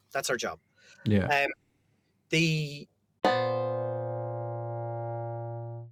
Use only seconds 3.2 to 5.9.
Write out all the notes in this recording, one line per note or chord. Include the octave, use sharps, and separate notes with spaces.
A#2 B3 C5 D5